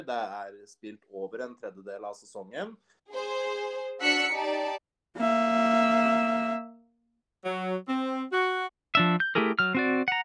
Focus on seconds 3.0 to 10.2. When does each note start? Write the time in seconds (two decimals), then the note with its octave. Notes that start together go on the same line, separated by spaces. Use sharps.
3.11 G#4 C5
4.02 D4 F#4 E6 F#6 B6 C#7
4.32 D#4 G4 D5 A5
5.17 A#3 E5
7.45 F#3
7.89 C4
8.32 F#4
8.95 F3 D4 E5
9.20 G6
9.35 A3 E4 G4 G#4 A#4
9.59 F#3 F6
9.75 C4 F#4 D5
10.08 F#5 A#5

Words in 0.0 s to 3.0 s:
Det er spilt over en tredjedel av sesongen.